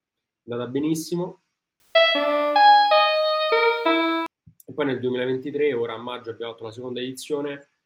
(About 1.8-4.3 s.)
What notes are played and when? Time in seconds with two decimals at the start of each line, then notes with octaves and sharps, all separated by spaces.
1.95 E5
2.15 D4
2.56 G#5
2.91 D#5
3.52 A#4
3.86 E4